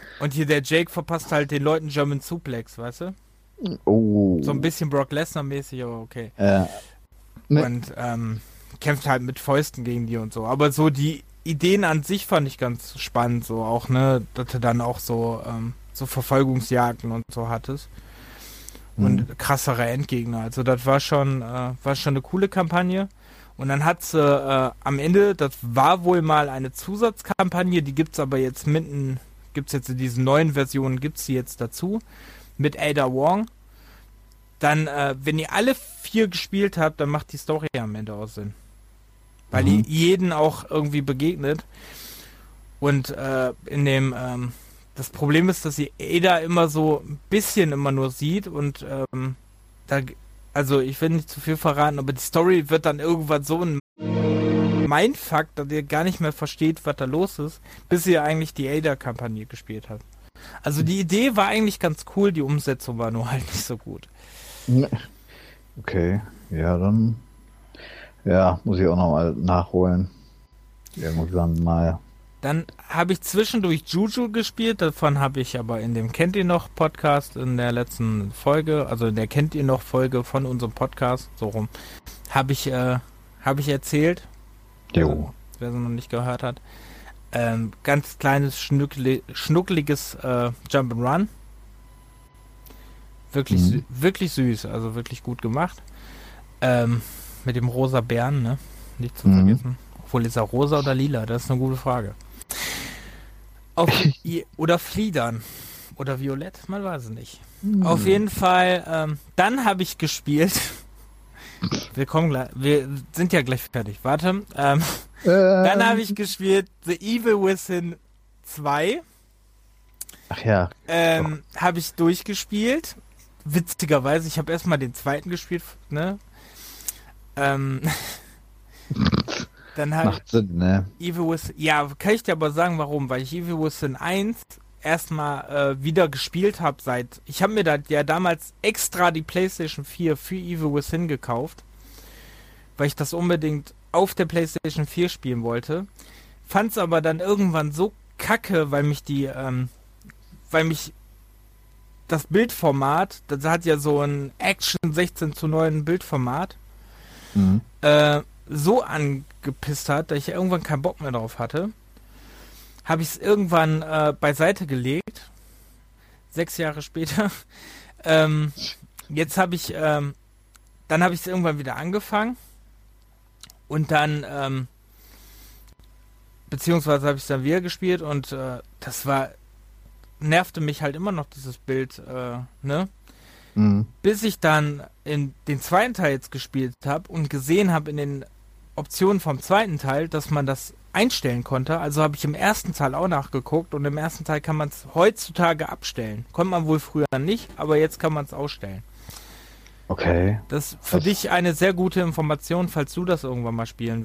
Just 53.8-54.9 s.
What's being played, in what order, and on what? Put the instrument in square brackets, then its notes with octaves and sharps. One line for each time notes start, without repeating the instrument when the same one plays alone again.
[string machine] A2 F3 A3 D#4 A#4